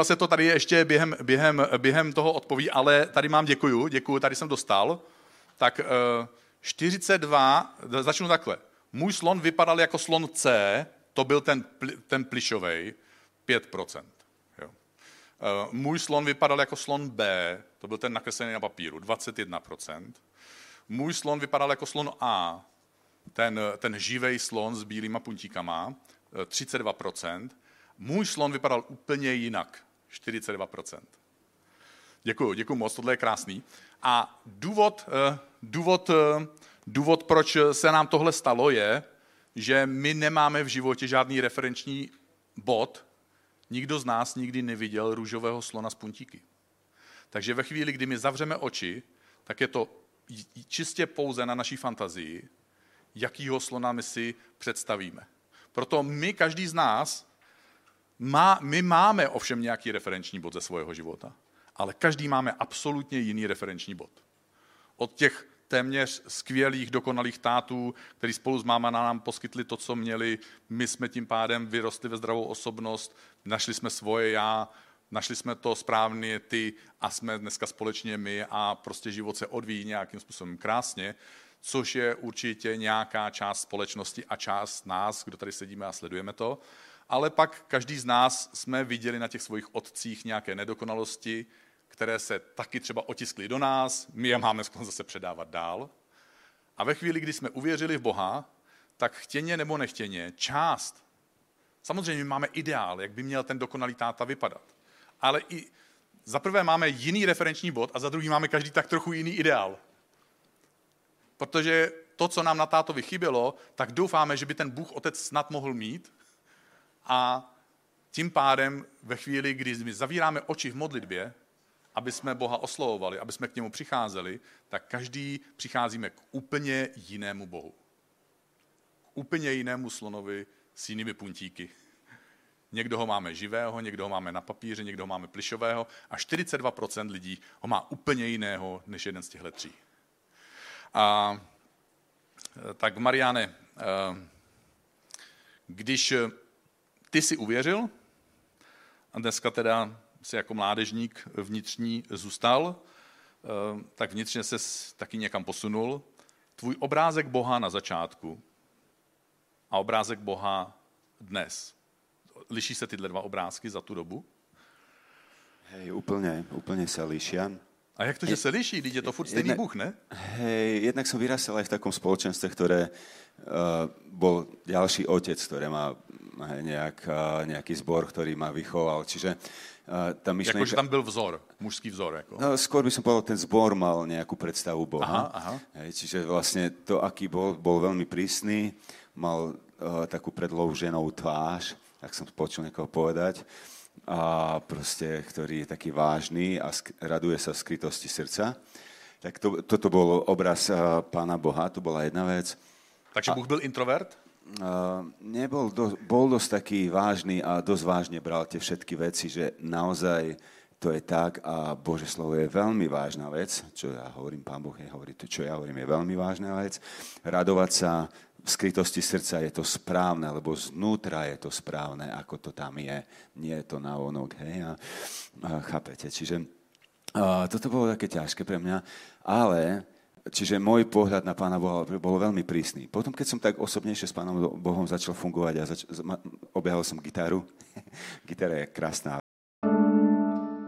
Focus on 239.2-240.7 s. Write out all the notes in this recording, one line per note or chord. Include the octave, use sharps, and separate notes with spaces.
G#3 A3 D4 A4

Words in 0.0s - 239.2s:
se to tady ještě během, během, během toho odpoví, ale tady mám děkuju, děkuju, tady jsem dostal. Tak 42, eh, začnu takhle. Můj slon vypadal jako slon C, to byl ten, ten plišovej, 5%. Jo. Eh, můj slon vypadal jako slon B, to byl ten nakreslený na papíru, 21%. Můj slon vypadal jako slon A, ten, ten živej slon s bílýma puntíkama, 32%. Můj slon vypadal úplně jinak, 42%. Děkuji, děkuji moc, tohle je krásný. A důvod, eh, důvod, eh, důvod, proč se nám tohle stalo, je, že my nemáme v životě žádný referenční bod. Nikdo z nás nikdy neviděl růžového slona s puntíky. Takže ve chvíli, kdy my zavřeme oči, tak je to čistě pouze na naší fantazii, jakýho slona my si představíme. Proto my, každý z nás, má, my máme ovšem nějaký referenční bod ze svého života, ale každý máme absolutně jiný referenční bod. Od těch téměř skvělých, dokonalých tátů, který spolu s máma nám poskytli to, co měli, my jsme tím pádem vyrostli ve zdravou osobnost, našli jsme svoje já, našli jsme to správně ty a jsme dneska společně my a prostě život se odvíjí nějakým způsobem krásně, což je určitě nějaká část společnosti a část nás, kdo tady sedíme a sledujeme to. Ale pak každý z nás jsme viděli na těch svých otcích nějaké nedokonalosti, které se taky třeba otiskly do nás, my je máme zase předávat dál. A ve chvíli, kdy jsme uvěřili v Boha, tak chtěně nebo nechtěně část, samozřejmě my máme ideál, jak by měl ten dokonalý táta vypadat ale i za prvé máme jiný referenční bod a za druhý máme každý tak trochu jiný ideál. Protože to, co nám na tátovi chybělo, tak doufáme, že by ten Bůh Otec snad mohl mít a tím pádem ve chvíli, kdy my zavíráme oči v modlitbě, aby jsme Boha oslovovali, aby jsme k němu přicházeli, tak každý přicházíme k úplně jinému Bohu. K úplně jinému slonovi s jinými puntíky. Někdo ho máme živého, někdo ho máme na papíře, někdo ho máme plišového a 42% lidí ho má úplně jiného než jeden z těchto tří. A, tak Mariane, když ty si uvěřil a dneska teda si jako mládežník vnitřní zůstal, tak vnitřně se taky někam posunul. Tvůj obrázek Boha na začátku a obrázek Boha dnes liší se tyhle dva obrázky za tu dobu? Hej, úplně, úplně se liší. A jak to, že se liší? Teď je to furt stejný Bůh, ne? Hej, jednak som vyrastal aj v takom spoločenstve, ktoré uh, bol ďalší otec, ktoré má hej, nejak, uh, nejaký zbor, ktorý ma vychoval. Čiže uh, tá myšlenka... Jakože tam byl vzor, mužský vzor. Jako. No, skôr by som povedal, ten zbor mal nejakú predstavu Boha. Aha, aha. Hej, čiže vlastne to, aký bol, bol veľmi prísny, mal uh, takú predlouženou tvář, tak som počul niekoho povedať, a proste, ktorý je taký vážny a raduje sa v skrytosti srdca. Tak to, toto bol obraz uh, Pána Boha, to bola jedna vec. Takže Bůh byl introvert? Uh, nebol, do, bol dosť taký vážny a dosť vážne bral tie všetky veci, že naozaj to je tak a Bože slovo je veľmi vážna vec, čo ja hovorím, Pán Boh je hovorí, to čo ja hovorím je veľmi vážna vec. Radovať sa v skrytosti srdca je to správne, lebo znútra je to správne, ako to tam je. Nie je to na onok, hej? A, a chápete? Čiže a, toto bolo také ťažké pre mňa, ale čiže môj pohľad na Pána Boha bol veľmi prísny. Potom, keď som tak osobnejšie s Pánom Bohom začal fungovať a zač- objavil som gitaru, Gitara je krásná